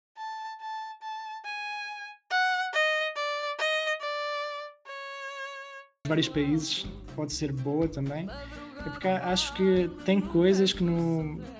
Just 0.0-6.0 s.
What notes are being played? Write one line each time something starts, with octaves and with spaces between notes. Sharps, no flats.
A5
A5
A5
G#5
F#5
D#5
D5
D#5
D5
C#5